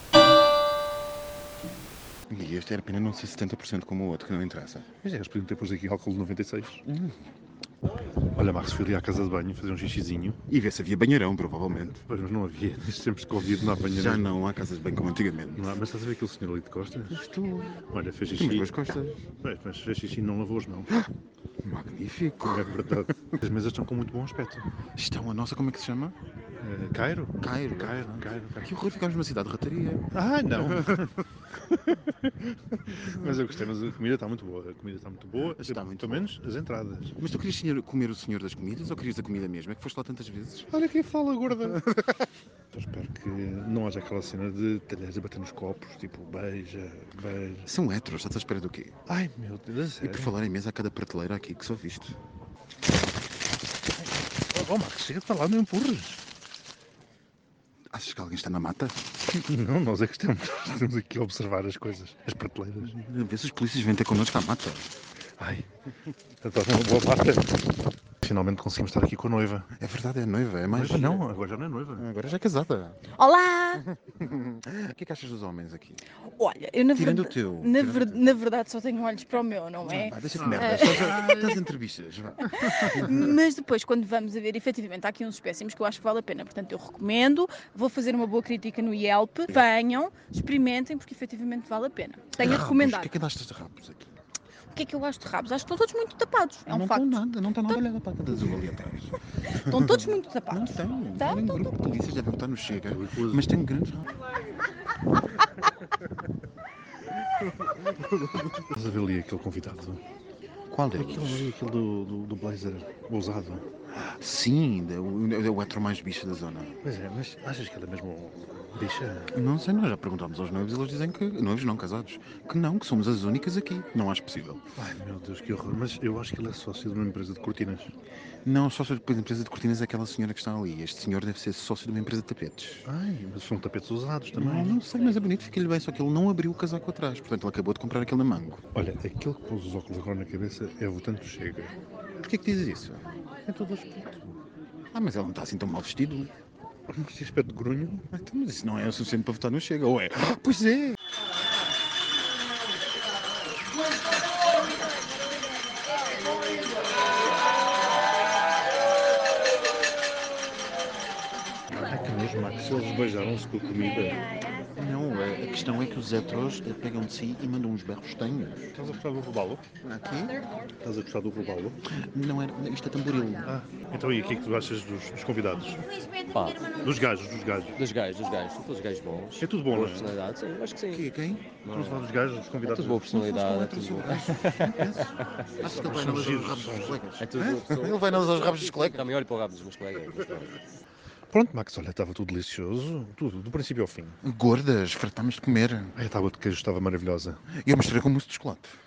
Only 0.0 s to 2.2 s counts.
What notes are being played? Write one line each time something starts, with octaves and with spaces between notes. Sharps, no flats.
D4 D5 G5 B5